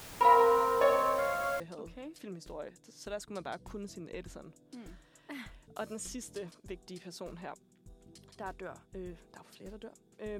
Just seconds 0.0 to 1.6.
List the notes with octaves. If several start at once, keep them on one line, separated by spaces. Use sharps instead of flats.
C4 A#4 F5 B5
C#5 D#5
F5